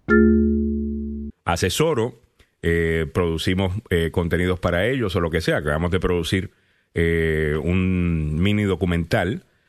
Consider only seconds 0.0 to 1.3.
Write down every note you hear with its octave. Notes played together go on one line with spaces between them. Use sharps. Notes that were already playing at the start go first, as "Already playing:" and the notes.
D2 A3 F4 G#4 F6 A6